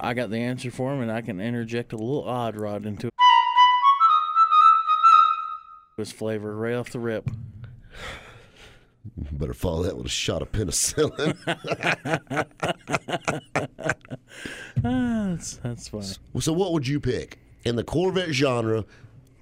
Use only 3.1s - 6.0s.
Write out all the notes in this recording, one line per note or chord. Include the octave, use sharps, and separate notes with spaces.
B5
A#5
B5
C#6
E6
D#6
E6
D#6
E6
D#6
E6
D#6